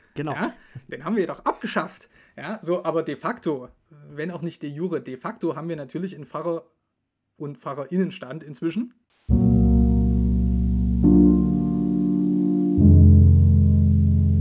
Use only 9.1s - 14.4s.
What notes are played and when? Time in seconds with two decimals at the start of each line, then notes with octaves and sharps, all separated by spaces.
9.29 C2 A#2 F#3 A#3
11.03 D3 F#3 A#3 D4 F4
12.77 F2 C3 D#3 G#3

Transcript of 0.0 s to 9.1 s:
Genau. Ja? Den haben wir doch abgeschafft. Ja, so, aber de facto, wenn auch nicht de jure, de facto haben wir natürlich einen Pfarrer und Pfarrerinnenstand inzwischen.